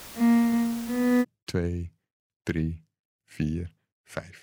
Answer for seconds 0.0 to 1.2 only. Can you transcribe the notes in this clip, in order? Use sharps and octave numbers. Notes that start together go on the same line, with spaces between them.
A#3
B3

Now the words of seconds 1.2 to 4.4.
2, 3, 4, 5.